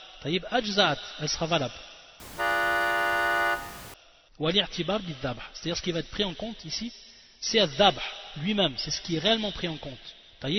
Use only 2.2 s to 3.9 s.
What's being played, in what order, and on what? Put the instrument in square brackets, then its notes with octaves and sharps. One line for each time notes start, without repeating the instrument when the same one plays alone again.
[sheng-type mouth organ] F4 G#4 B4 D5 A#5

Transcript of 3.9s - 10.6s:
C'est-à-dire ce qui va être pris en compte ici, c'est al lui-même, c'est ce qui est réellement pris en compte.